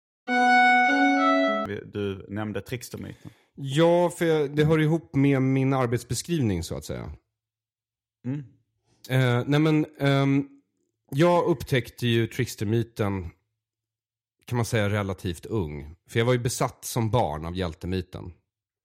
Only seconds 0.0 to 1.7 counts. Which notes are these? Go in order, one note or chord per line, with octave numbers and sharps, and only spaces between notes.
B3 F#5
C#4 F#5
E5
G#3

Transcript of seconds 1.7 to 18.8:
vi, du nämnde trickstermyten. Ja, för jag- det hör ihop med min arbetsbeskrivning så att säga. Eh, nej men, ehm, jag upptäckte ju trickstermyten, kan man säga relativt ung. För jag var ju besatt som barn av hjältemyten.